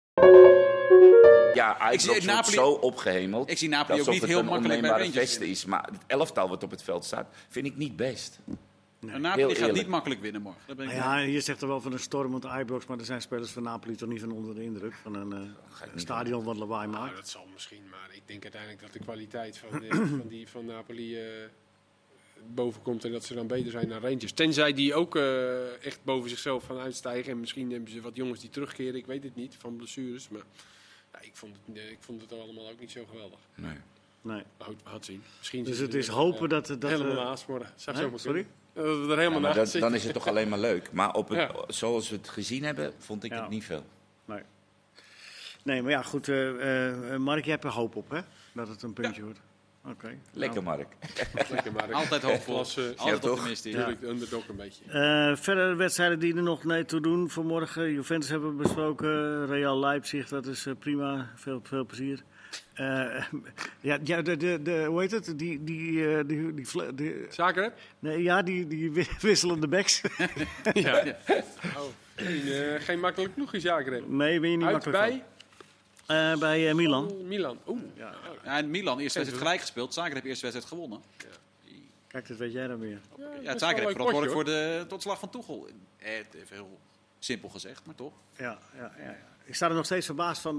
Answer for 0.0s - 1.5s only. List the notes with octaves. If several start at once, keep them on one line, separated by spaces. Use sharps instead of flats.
C5
F#4 C#5
C5
C#5
F#4
F#4
A#4
D5